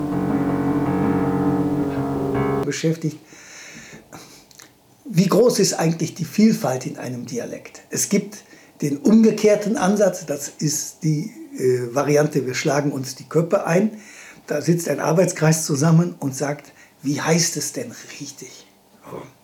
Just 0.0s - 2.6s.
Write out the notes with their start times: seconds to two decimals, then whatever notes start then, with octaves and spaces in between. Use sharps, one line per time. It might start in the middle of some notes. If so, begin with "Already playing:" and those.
Already playing: F#1 F#2 D3
0.12 F#1
0.30 F#2
0.49 F#1
0.67 D3
0.86 F#1
1.03 F#2
1.23 F#1
1.41 D3
1.59 F#1
1.79 C#3
1.97 C#2
2.15 G3
2.35 C#2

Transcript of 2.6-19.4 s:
beschäftigt. Wie groß ist eigentlich die Vielfalt in einem Dialekt? Es gibt den umgekehrten Ansatz, das ist die äh, Variante, wir schlagen uns die Köpfe ein. Da sitzt ein Arbeitskreis zusammen und sagt, wie heißt es denn richtig?